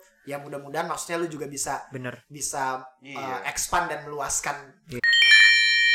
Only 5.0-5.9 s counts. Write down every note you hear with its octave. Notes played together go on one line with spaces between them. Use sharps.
A#6
G7
D7
A6
A#6